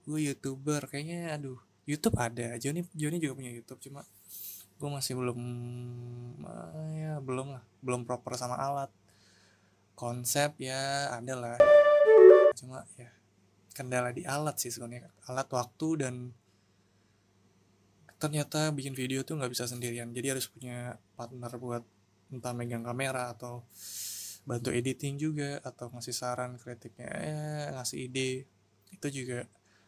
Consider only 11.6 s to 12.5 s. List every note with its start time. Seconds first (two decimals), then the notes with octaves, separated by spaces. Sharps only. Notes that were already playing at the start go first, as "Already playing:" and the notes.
Already playing: D5
12.05 A4
12.18 F#4
12.30 D5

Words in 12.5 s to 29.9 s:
Cuma ya kendala di alat sih sebenarnya. Alat waktu dan ternyata bikin video tuh nggak bisa sendirian. Jadi harus punya partner buat entah megang kamera atau bantu editing juga atau ngasih saran kritiknya eh, ngasih ide. Itu juga